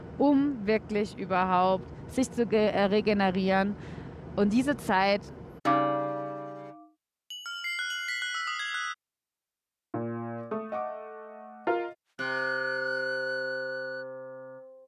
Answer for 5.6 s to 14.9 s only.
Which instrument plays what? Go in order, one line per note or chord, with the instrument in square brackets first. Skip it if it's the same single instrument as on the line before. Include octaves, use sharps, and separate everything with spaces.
[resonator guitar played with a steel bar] C#3 G3 [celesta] D#4 F5 D6
[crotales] F#7
F6
C7
F#6
F#7
B6
F#6
E6
D#6
G#6
F#6
[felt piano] A#2
[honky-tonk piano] A3 [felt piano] D#6
[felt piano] D#5 F#5 D6
[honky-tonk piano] F4 A#4 F5
[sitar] C3 [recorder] F#6